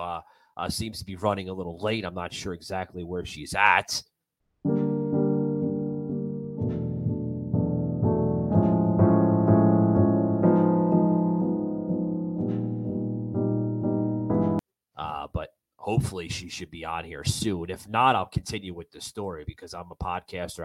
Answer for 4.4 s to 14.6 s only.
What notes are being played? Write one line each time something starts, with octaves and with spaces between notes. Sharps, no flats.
D3 G3 A#3
D3 G3 A#3
D3 G3 A#3
D3 G3 A#3
E2 B2 F#3 A3 D4
E2 B2 F#3 A3 D4
E2 B2 F#3 A3 D4
E2 B2 F#3 A3 D4
A2 F3 G#3 C#4
A2 F3 G#3 C#4
A2 F3 G#3 C#4
A2 F3 G#3 C#4
F3 G#3 B3 D#4
F3 G#3 B3 D#4
F3 G#3 B3 D#4
F3 G#3 B3 D#4
A#2 G3 B3 D#4
A#2 G3 B3 D#4
A#2 G3 B3 D#4
A#2 G3 B3 D#4
G2 E3 G#3 B3 E4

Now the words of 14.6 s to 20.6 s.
uh, but hopefully she should be on here soon. If not, I'll continue with the story because I'm a podcaster.